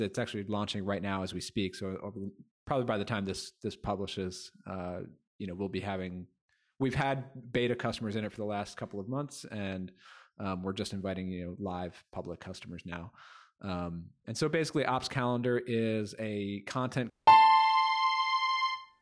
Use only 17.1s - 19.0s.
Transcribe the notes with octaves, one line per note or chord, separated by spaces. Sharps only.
A5 C6